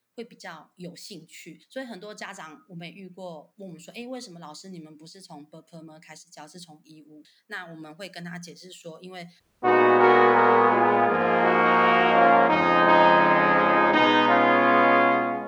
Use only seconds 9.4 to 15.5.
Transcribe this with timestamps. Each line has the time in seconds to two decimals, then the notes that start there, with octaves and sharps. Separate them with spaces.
9.63 A#2 G#3 B3 D#4 F#4
10.00 F#4 A#4
10.35 F#4 A#4
10.70 F4 G#4
11.07 G#2 F3 A#3
11.43 D#4 F#4
12.13 C#4 F4
12.49 F2 C#3 F3 G#3 D#4
12.85 D#4
13.21 D#4
13.92 B2 G#3 B3 D#4
14.29 C#4 F4